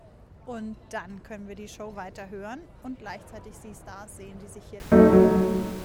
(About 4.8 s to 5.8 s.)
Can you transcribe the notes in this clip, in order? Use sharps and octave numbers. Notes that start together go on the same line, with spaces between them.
F#3 A3 D#4 A4
F#3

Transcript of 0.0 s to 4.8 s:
und dann können wir die Show weiterhören und gleichzeitig die Stars sehen, die sich hier